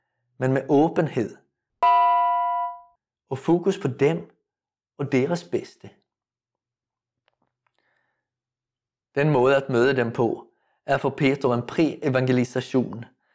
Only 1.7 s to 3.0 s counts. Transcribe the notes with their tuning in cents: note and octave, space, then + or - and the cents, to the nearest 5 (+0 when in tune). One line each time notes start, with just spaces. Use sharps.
F5 +0 B5 +0